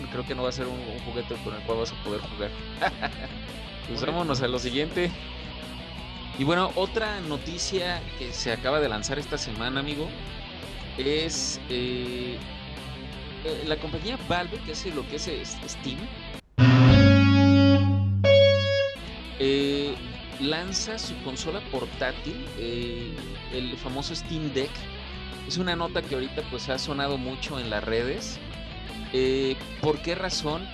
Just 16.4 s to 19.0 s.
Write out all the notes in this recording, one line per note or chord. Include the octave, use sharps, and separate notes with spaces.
B2 C4
G2 A3 C#4
C#5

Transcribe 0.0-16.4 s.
Creo que no va a ser un, un juguete con el cual vas a poder jugar. pues vámonos a lo siguiente. Y bueno, otra noticia que se acaba de lanzar esta semana, amigo, es eh, eh, la compañía Valve, que hace lo que es Steam,